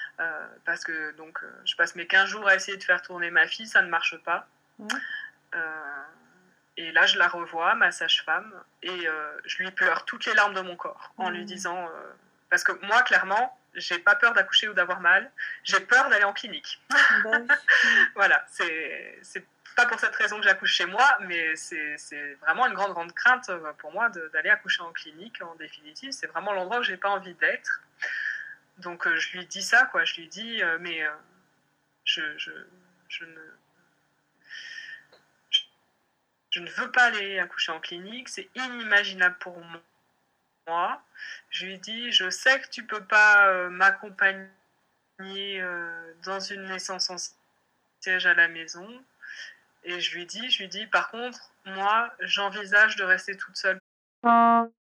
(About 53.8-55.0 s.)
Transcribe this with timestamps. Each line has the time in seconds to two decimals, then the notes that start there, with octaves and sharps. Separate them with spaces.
54.25 A#3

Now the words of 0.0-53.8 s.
parce que donc, je passe mes 15 jours à essayer de faire tourner ma fille, ça ne marche pas. Et là, je la revois, ma sage-femme, et euh, je lui pleure toutes les larmes de mon corps en lui mmh. disant. Euh, parce que moi, clairement, j'ai pas peur d'accoucher ou d'avoir mal, j'ai peur d'aller en clinique. Bah voilà, c'est pas pour cette raison que j'accouche chez moi, mais c'est vraiment une grande, grande crainte euh, pour moi d'aller accoucher en clinique, en définitive. C'est vraiment l'endroit où j'ai pas envie d'être. Donc, je lui dis ça, quoi. Je lui dis, mais je, je, je ne je ne veux pas aller accoucher en clinique, c'est inimaginable pour moi. Je lui dis, je sais que tu peux pas euh, m'accompagner euh, dans une naissance en siège à la maison. Et je lui dis, je lui dis, par contre, moi, j'envisage de rester toute seule